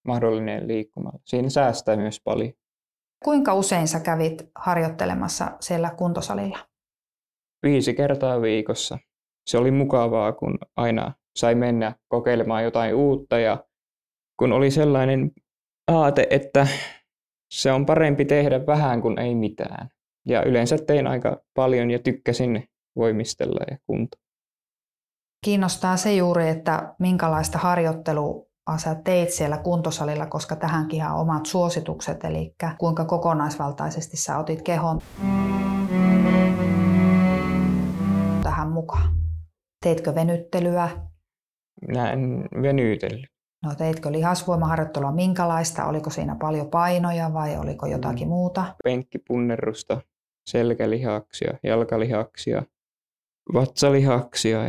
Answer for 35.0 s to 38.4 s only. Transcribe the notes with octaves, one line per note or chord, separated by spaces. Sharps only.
E2 B2 G3
D2 C3 E3 F#3
F#3
G2 E3 F#3
E2 D3
G2 E3 G3